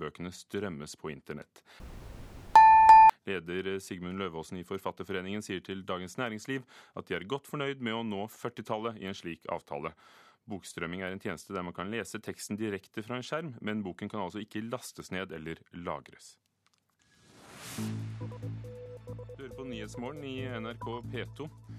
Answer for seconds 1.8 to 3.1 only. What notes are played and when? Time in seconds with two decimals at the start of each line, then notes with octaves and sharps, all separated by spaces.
2.56 A5
2.89 A5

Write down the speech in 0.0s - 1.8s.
bøkene strømmes på internett.